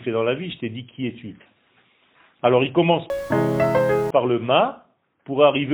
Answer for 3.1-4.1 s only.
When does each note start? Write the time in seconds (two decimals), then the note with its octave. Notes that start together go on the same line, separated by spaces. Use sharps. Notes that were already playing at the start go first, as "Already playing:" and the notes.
Already playing: C#5
3.30 C3 E3 G#3
3.60 E5
3.75 C5
3.89 G#4